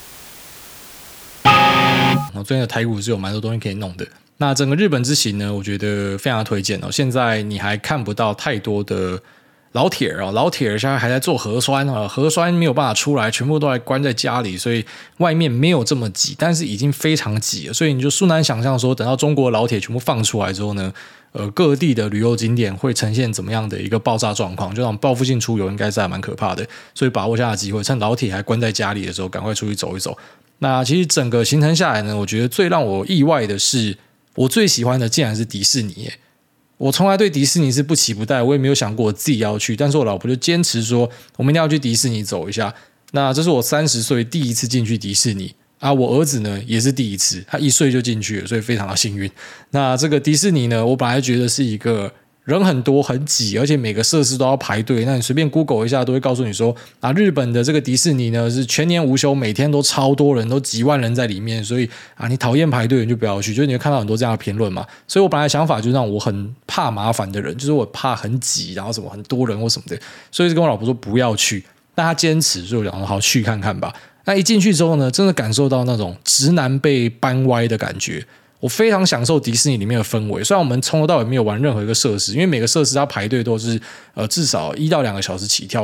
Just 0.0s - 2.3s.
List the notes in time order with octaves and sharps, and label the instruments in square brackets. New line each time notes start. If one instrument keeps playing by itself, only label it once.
[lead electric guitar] C3 F#3 [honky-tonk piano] G#5 D#6 E7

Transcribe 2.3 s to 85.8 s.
那最近的台股是有蛮多东西可以弄的。那整个日本之行呢，我觉得非常推荐哦。现在你还看不到太多的。老铁啊，老铁现在还在做核酸啊，核酸没有办法出来，全部都还关在家里，所以外面没有这么挤，但是已经非常挤了。所以你就 sú 难想象说，等到中国老铁全部放出来之后呢，呃，各地的旅游景点会呈现怎么样的一个爆炸状况？就那种报复性出游，应该是还蛮可怕的。所以把握下的机会，趁老铁还关在家里的时候，赶快出去走一走。那其实整个行程下来呢，我觉得最让我意外的是，我最喜欢的竟然是迪士尼。我从来对迪士尼是不期不待，我也没有想过我自己要去，但是我老婆就坚持说，我们一定要去迪士尼走一下。那这是我三十岁第一次进去迪士尼啊，我儿子呢也是第一次，他一岁就进去了，所以非常的幸运。那这个迪士尼呢，我本来觉得是一个。人很多很挤，而且每个设施都要排队。那你随便 Google 一下，都会告诉你说啊，日本的这个迪士尼呢是全年无休，每天都超多人，都几万人在里面。所以啊，你讨厌排队你就不要去。就是你会看到很多这样的评论嘛。所以我本来想法就是让我很怕麻烦的人，就是我怕很挤，然后什么很多人或什么的，所以就跟我老婆说不要去。但他坚持，所以讲说好去看看吧。那一进去之后呢，真的感受到那种直男被搬歪的感觉。我非常享受迪士尼里面的氛围，虽然我们从头到尾没有玩任何一个设施，因为每个设施它排队都是呃至少一到两个小时起跳。